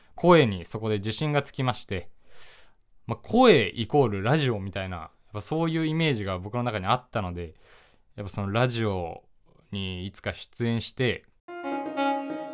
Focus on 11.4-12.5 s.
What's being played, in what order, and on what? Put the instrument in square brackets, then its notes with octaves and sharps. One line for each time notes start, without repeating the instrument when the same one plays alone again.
[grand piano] F4
[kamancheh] C#4 [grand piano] F4
[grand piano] D#4
D#4
[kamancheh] C#4
[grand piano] D#4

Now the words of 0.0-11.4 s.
声にそこで自信がつきまして、まあ、声イコールラジオみたいなやっぱそういうイメージが僕の中にあったのでやっぱそのラジオにいつか出演して